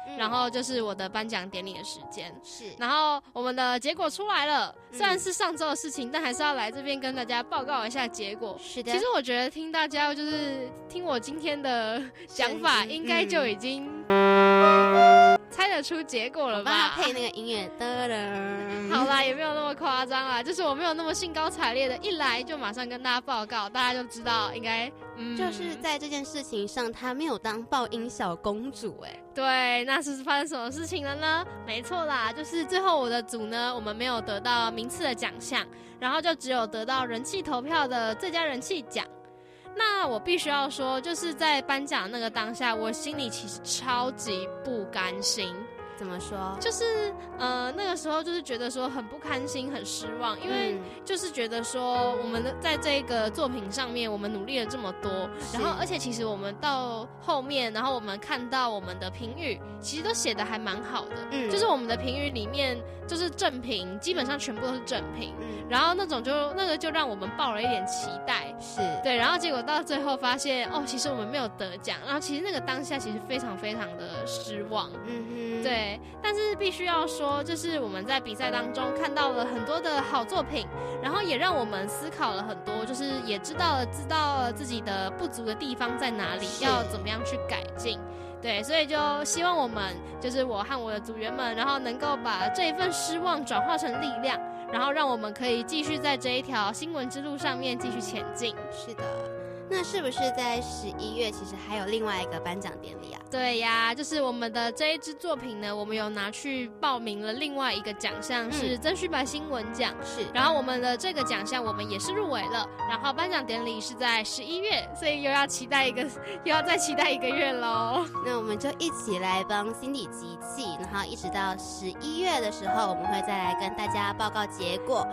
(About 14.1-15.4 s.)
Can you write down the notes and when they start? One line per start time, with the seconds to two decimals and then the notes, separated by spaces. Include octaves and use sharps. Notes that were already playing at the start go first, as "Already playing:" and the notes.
Already playing: G3
14.61 D#5
14.94 F5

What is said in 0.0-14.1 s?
然后就是我的颁奖典礼的时间。是，然后我们的结果出来了，虽然是上周的事情，但还是要来这边跟大家报告一下结果。是的，其实我觉得听大家就是听我今天的想法，应该就已经。